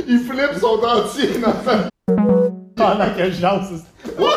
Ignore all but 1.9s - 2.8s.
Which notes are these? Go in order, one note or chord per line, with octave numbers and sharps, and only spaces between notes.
F#3 A#4
G#3
B4
F#3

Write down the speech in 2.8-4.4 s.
Pendant que je lance.